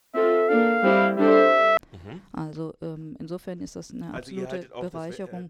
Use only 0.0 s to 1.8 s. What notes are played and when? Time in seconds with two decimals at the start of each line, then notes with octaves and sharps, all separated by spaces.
0.15 C4 F4 A4 E5
0.48 A#3 D4 A4 F5
0.83 G3 C4 E4 G4
1.18 G3 D4 A4 C5 E5